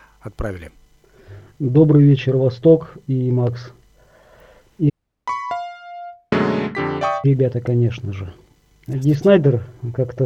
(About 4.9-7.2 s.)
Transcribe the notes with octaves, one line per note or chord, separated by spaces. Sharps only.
B5 C#6
F5
F#2 B2 D3 F#3 G#3 A3
F2 D3 G4 B6
D5 E5 G5 C#6 D#6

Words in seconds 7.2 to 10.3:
ребята, конечно же. Ди Снайдер как-то